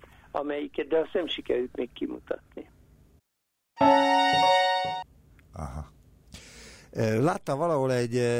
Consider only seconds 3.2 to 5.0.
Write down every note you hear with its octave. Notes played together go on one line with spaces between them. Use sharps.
C#4 E5 F#5 A5 A#5
C#5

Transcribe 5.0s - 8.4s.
Aha. Láttam valahol egy